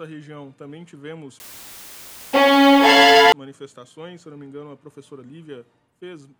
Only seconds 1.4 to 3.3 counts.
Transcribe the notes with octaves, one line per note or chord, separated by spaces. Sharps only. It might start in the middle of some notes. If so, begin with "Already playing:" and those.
C#4
A4 F5 A5 B5 G#6